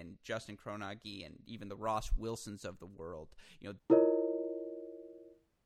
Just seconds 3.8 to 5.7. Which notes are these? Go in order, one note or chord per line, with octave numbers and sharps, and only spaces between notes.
E4 F4 A#4 C#5 D#5